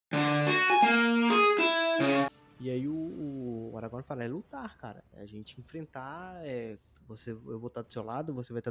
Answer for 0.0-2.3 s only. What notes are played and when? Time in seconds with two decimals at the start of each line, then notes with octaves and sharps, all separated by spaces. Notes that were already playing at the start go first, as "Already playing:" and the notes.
0.13 D3
0.47 F#4
0.70 G#5
0.82 A#3
1.30 G#4
1.58 E4
2.00 C#3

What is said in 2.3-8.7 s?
E aí o, o Aragorn fala, é lutar, cara. É a gente enfrentar, é, você, eu vou estar do seu lado, você vai estar